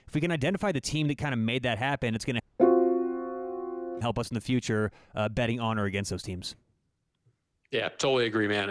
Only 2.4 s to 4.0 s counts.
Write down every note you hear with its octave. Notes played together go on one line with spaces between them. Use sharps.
C4 F4 F#4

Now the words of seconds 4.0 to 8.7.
help us in the future uh, betting on or against those teams. Yeah, totally agree, man.